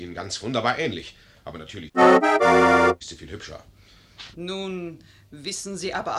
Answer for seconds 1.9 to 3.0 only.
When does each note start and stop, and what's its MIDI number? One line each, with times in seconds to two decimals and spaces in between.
1.97 2.17 54
1.97 2.17 60
1.97 2.17 66
1.97 2.17 69
1.97 2.17 75
2.23 2.36 63
2.23 2.36 68
2.23 2.36 76
2.23 2.36 79
2.41 2.90 41
2.41 2.90 66
2.41 2.90 70
2.41 2.90 74
2.41 2.90 77
2.41 2.90 86